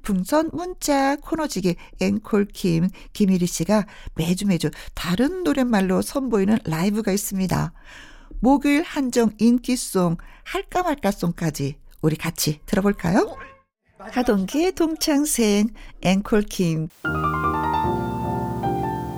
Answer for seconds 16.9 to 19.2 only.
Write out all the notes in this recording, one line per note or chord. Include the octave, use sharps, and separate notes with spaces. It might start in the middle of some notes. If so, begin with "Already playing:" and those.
D#2 D#3 F6
D#6
D6
C6
D#2 D#3 D6
A5
A#5
A5
C2 A#2 F3
C2 A#2 F3
D2 C3 F3 G5
A5